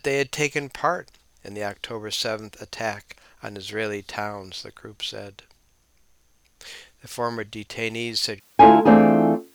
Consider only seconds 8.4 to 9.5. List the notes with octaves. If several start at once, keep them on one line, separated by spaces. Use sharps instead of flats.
D2 E4 F4 A4 G#5
E3 A3 C4 D4 F4 G#4